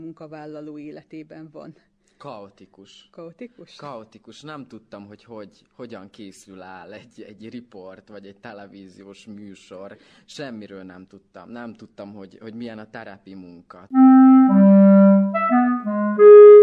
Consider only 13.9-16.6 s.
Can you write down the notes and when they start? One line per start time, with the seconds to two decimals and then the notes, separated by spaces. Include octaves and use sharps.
13.93 C4
14.49 G3
15.33 E5
15.50 B3
15.83 G#3
16.18 G#4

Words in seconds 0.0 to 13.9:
munkavállaló életében van. Kaotikus. Kaotikus? Kaotikus. Nem tudtam, hogy, hogy hogyan készül el egy, egy riport, vagy egy televíziós műsor. Semmiről nem tudtam. Nem tudtam, hogy, hogy milyen a terepi munka.